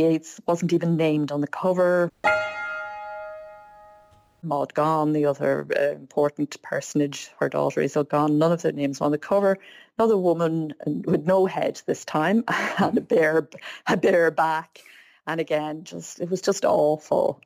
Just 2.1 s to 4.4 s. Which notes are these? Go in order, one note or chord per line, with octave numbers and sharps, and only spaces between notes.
D#5 G#5 F6 C7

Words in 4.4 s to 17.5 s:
Maud Gonne, the other uh, important personage, her daughter Iseult Gonne. None of their names on the cover. Another woman with no head this time and a bare, a bare back. And again, just it was just awful.